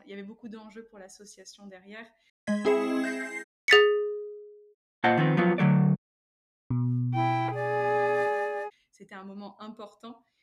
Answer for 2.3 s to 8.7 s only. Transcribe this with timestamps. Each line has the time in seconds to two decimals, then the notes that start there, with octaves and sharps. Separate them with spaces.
2.47 G#3 D#5 G#6 B6
2.65 C4 E4 G#4 E5 C#7 E7
3.04 G6 A#6 C7
3.68 G#4 A6 B6 C#7
5.04 A#2 F4 C5 D#5 F#5 A5
5.17 D#3 F3 B3 C4
5.37 F3 F#3 B3 F4
5.58 D3 F#3 A3 D5
6.70 B2
7.15 E4 G5
7.54 G#4 D5 G#5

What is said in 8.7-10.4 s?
c'était un moment important.